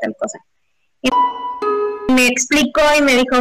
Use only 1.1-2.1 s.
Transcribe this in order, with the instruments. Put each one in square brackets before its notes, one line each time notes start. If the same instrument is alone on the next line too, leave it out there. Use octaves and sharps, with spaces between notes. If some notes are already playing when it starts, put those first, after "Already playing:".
[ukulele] B5
G#4